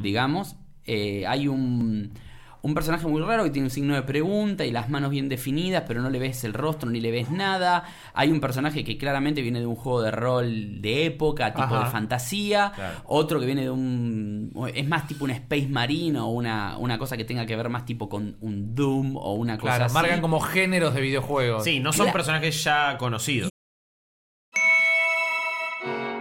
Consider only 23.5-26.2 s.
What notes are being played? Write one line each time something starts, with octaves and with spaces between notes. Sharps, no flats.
E5 B5 E6 C#7
C#3 A#3 F#4